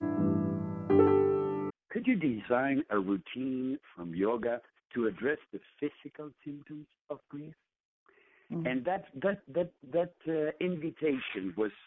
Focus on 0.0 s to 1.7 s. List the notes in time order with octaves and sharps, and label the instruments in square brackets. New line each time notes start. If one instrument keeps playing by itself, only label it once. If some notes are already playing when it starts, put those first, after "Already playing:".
Already playing: [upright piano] A1 G2 E3 D4 E4
A1 G2 E3
G1 G2 D3 G4
A4
G4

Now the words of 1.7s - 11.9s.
could you design a routine from yoga to address the physical symptoms of grief. Mm-hmm. And that that that that uh, invitation was